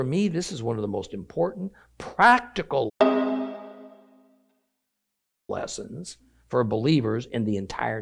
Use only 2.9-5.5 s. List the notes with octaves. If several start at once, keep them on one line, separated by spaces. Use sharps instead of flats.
G#3 C4 E5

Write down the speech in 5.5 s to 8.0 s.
lessons for believers in the entire